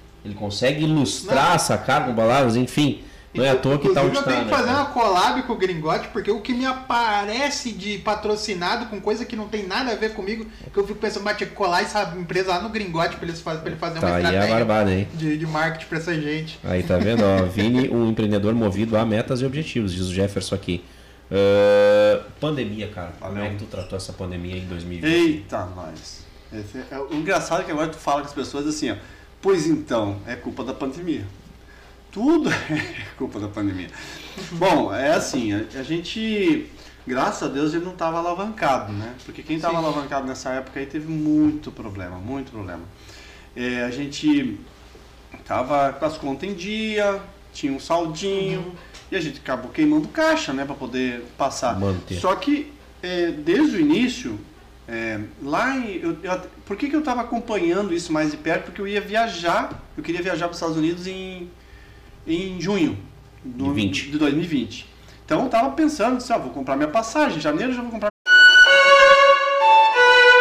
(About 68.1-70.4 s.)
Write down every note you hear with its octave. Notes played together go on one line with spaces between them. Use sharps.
F#6
C#5
A5
B4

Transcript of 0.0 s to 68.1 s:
Ele consegue ilustrar Não. a sacada com palavras, enfim. Não é à toa que tá onde Inclusive, eu tá, tenho né, que fazer cara? uma collab com o Gringote, porque o que me aparece de patrocinado com coisa que não tem nada a ver comigo, que eu fico pensando, mas tinha que colar essa empresa lá no Gringote pra, eles faz, pra ele fazer Tá uma aí a estratégia barbada, hein? de, de marketing pra essa gente. Aí tá vendo, ó, Vini, um empreendedor movido a metas e objetivos, diz o Jefferson aqui. Ah, pandemia, cara. Como é que tu tratou essa pandemia em 2020? Eita, nós. Esse é- o engraçado é que agora tu fala com as pessoas assim, ó. Pois então, é culpa da pandemia. Tudo é culpa da pandemia. Bom, é assim, a, a gente, graças a Deus, ele não estava alavancado, né? Porque quem estava alavancado nessa época aí teve muito problema, muito problema. É, a gente tava com as contas em dia, tinha um saldinho, e a gente acabou queimando caixa, né, para poder passar. Manter. Só que é, desde o início, é, lá em, eu, eu por que, que eu estava acompanhando isso mais de perto? Porque eu ia viajar, eu queria viajar para os Estados Unidos em, em junho do, De 20. de 2020. Então eu estava pensando, disse, ah, vou comprar minha passagem, em janeiro já vou comprar